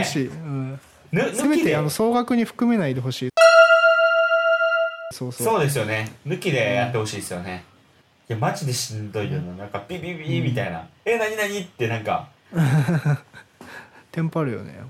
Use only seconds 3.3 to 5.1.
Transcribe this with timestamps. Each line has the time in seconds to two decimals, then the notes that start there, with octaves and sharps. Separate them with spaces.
3.37 E5 F6